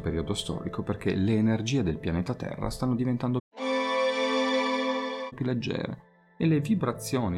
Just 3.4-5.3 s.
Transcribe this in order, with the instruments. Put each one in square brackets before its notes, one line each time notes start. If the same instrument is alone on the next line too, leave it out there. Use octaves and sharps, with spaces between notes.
[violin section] A3 C4 B5 C#6 D6 A6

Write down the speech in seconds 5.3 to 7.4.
più leggere e le vibrazioni,